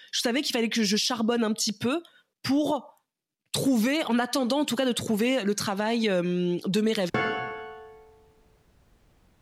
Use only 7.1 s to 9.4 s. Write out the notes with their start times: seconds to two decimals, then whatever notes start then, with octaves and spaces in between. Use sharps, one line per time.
7.14 A4 C#5 F5 F#5